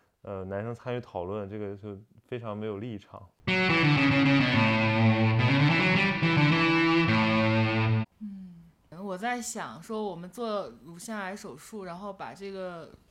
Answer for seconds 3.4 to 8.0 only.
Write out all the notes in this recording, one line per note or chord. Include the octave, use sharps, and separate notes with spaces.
F#3
E3
D3
C#3
C#3
C#3
B2
A2
B2
C#3
D3
E3
F#3
G3
E3
D3
E3
A2